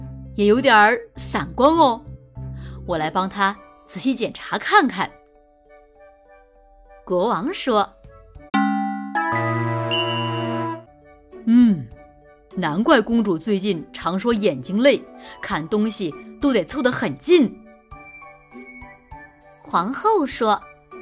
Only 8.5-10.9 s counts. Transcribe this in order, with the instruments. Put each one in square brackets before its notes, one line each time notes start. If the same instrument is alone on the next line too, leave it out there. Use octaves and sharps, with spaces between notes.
[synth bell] G#3 C#4 G5
[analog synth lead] E4 [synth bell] G#5 G#6 A6
[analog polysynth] A#2 [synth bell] D#6 B6
[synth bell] F7 F#7